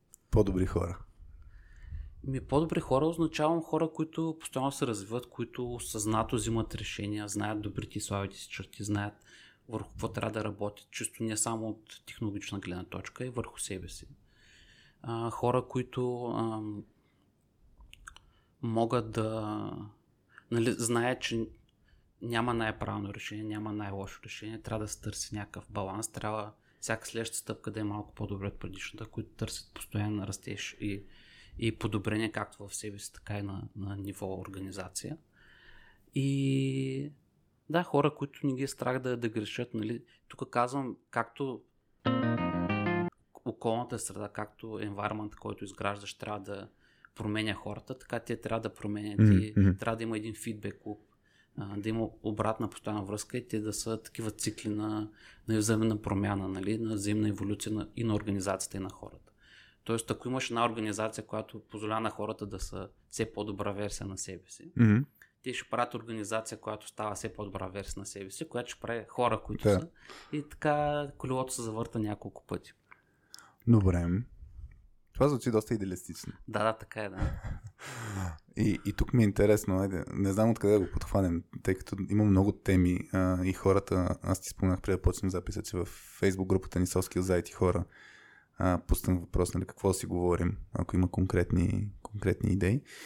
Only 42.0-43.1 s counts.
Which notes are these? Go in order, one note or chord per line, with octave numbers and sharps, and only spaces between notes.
A#2 C4
A#2 D#4
F2 D#4
F2
G#2 G4
F3 F4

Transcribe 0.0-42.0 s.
по-добри хора? Ми, по-добри хора означавам хора, които постоянно се развиват, които съзнато взимат решения, знаят добрите и слабите си черти, знаят върху какво трябва да работят, чисто не само от технологична гледна точка, и върху себе си. А, хора, които а, могат да нали, знаят, че няма най-правилно решение, няма най-лошо решение, трябва да се търси някакъв баланс, трябва всяка следваща стъпка да е малко по-добре от предишната, които търсят постоянно растеж и, и подобрение както в себе си, така и на, на ниво организация. И да, хора, които не ги е страх да, да грешат. Нали? Тук казвам, както